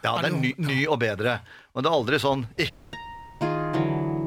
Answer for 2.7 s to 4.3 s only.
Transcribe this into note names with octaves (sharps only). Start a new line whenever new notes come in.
A#5
D#3 F4 G#4
D3 E3 F#3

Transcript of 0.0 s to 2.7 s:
Ja, det er ny, ny og bedre. Men det er aldri sånn